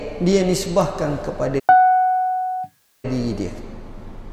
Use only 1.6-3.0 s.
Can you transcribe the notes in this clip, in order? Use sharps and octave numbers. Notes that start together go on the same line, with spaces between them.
F#5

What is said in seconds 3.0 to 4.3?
diri dia